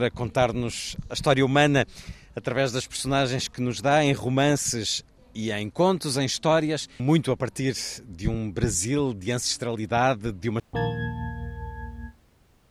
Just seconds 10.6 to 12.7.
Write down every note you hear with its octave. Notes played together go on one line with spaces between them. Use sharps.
A#1 D#2 A#3 A5 G#6